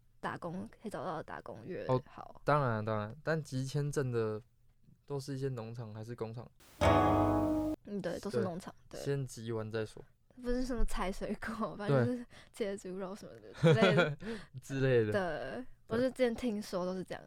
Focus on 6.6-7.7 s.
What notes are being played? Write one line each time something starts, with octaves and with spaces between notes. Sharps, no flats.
G1 D#2 E3 F#3 D#4 G#4 D5 E5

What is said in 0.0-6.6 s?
打工可以找到的打工越好。当然当然，但集签证的都是一些农场还是工厂？